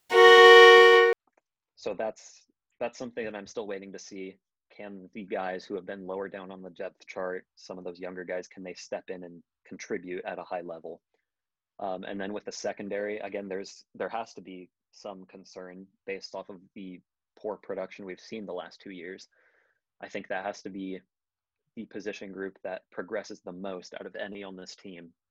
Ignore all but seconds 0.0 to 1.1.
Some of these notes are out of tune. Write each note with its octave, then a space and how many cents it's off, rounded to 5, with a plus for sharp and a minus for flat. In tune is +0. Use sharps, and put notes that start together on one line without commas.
F#4 +0 A#4 +0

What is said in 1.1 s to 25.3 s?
So that's that's something that I'm still waiting to see. Can the guys who have been lower down on the depth chart, some of those younger guys, can they step in and contribute at a high level? Um, and then with the secondary, again, there's there has to be some concern based off of the poor production we've seen the last two years. I think that has to be the position group that progresses the most out of any on this team